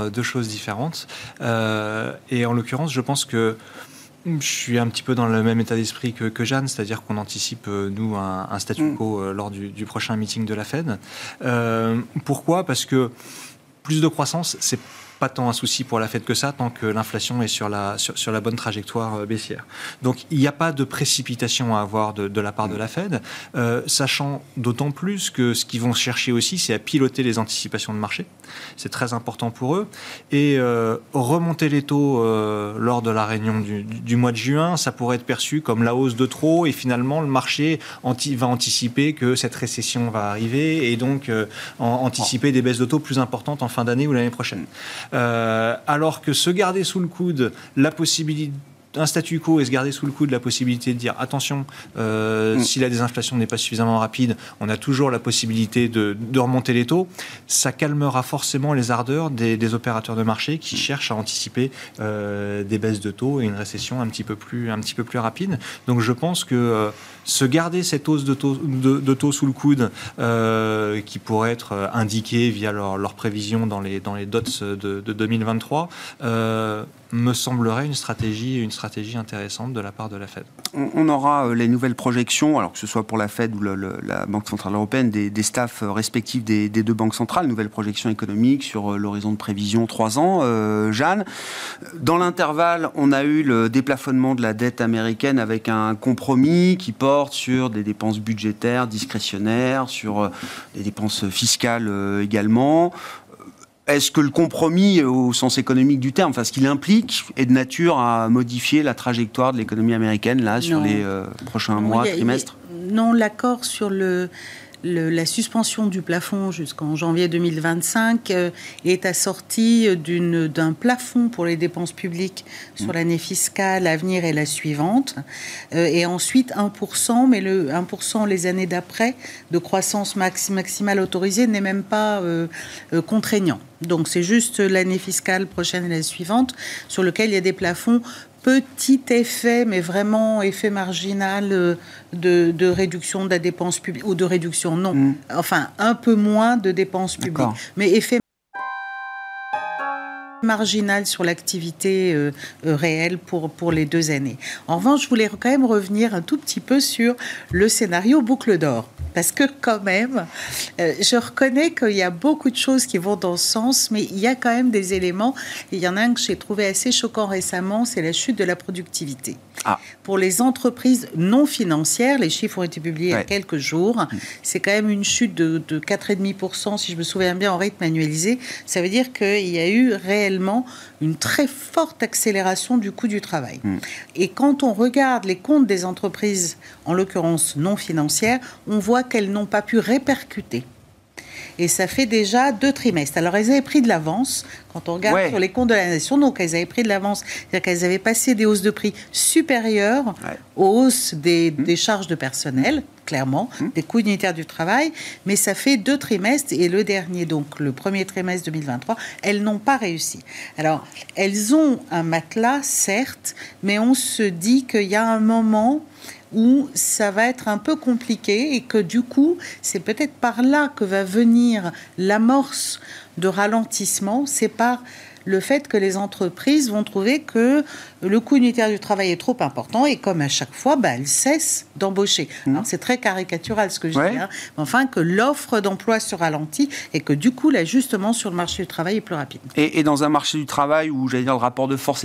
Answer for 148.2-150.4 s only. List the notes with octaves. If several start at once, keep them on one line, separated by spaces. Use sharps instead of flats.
G5 B5 C6
D#5 G#5 A5
C#4 C#5 E6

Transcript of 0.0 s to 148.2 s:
euh, deux choses différentes. Euh, et en l'occurrence, je pense que je suis un petit peu dans le même état d'esprit que, que, Jeanne, c'est-à-dire qu'on anticipe, nous, un, un statu mm. quo lors du, du, prochain meeting de la Fed. pourquoi? Parce que plus de croissance, c'est pas tant un souci pour la Fed que ça, tant que l'inflation est sur la, sur, la bonne trajectoire euh, baissière. Donc il n'y a pas de précipitation à avoir de, la part de la Fed, euh, sachant d'autant plus que ce qu'ils vont chercher aussi, c'est à piloter les anticipations de marché. C'est très important pour eux. Et euh, remonter les taux lors de la réunion du, du, mois de juin, ça pourrait être perçu comme la hausse de trop, et finalement le marché anti, va anticiper que cette récession va arriver, et donc anticiper des baisses de taux plus importantes en fin d'année ou l'année prochaine. Euh, alors que se garder sous le coude la possibilité un statu quo et se garder sous le coup de la possibilité de dire attention, euh, mm. si la désinflation n'est pas suffisamment rapide, on a toujours la possibilité de, de, remonter les taux, ça calmera forcément les ardeurs des, des opérateurs de marché qui mm. cherchent à anticiper euh, des baisses de taux et une récession un petit peu plus, un petit peu plus rapide. Donc je pense que euh, se garder cette hausse de taux, de, de taux sous le coude qui pourrait être indiquée via leurs leur prévisions dans les, dans les dots de, de 2023 me semblerait une stratégie, une stratégie stratégie intéressante de la part de la Fed. On, aura euh, les nouvelles projections, alors que ce soit pour la Fed ou la Banque Centrale Européenne, des, des staffs respectifs des, deux banques centrales, nouvelles projections économiques sur l'horizon de prévision 3 ans. Jeanne, dans l'intervalle, on a eu le déplafonnement de la dette américaine avec un compromis qui porte sur des dépenses budgétaires discrétionnaires, sur des dépenses fiscales également. Est-ce que le compromis, au sens économique du terme, enfin ce qu'il implique, est de nature à modifier la trajectoire de l'économie américaine là sur les euh, prochains mois, trimestres? Non, l'accord sur le la suspension du plafond jusqu'en janvier 2025 euh, est assortie d'un plafond pour les dépenses publiques sur mm. l'année fiscale à venir et la suivante, euh, et ensuite 1%, mais le 1% les années d'après de croissance maximale autorisée n'est même pas euh, contraignant. Donc c'est juste l'année fiscale prochaine et la suivante sur lequel il y a des plafonds petit effet, mais vraiment effet marginal euh, de, réduction de la dépense publique, ou de réduction, non, mm. enfin un peu moins de dépenses publiques, mais effet